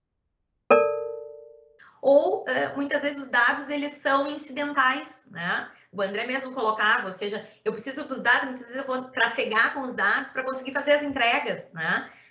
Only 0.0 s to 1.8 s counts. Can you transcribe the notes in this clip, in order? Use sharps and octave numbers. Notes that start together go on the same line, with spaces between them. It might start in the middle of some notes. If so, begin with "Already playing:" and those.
A4 A#4 D5 A5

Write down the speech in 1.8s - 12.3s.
ou uh, muitas vezes os dados eles são incidentais, né? O André mesmo colocava, ou seja, eu preciso dos dados, muitas vezes eu vou trafegar com os dados para conseguir fazer as entregas, né?